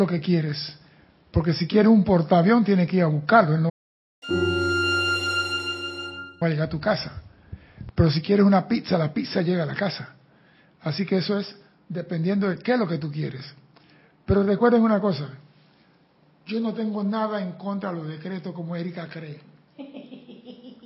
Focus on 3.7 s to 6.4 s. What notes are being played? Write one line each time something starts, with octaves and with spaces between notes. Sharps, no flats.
F#2 F3 F#3 F6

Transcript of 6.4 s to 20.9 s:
va a llegar a tu casa. Pero si quieres una pizza, la pizza llega a la casa. Así que eso es dependiendo de qué es lo que tú quieres. Pero recuerden una cosa, yo no tengo nada en contra de los decretos como Erika cree.